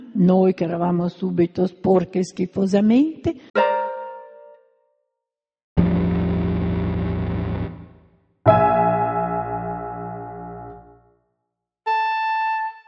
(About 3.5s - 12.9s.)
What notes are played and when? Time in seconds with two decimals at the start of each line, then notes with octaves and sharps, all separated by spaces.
3.55 A#4 C5 D5 A#5
5.77 A1 E2 G2 F3
8.46 A#1 E5 G#5
11.87 A5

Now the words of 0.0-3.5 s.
noi che eravamo subito sporche schifosamente,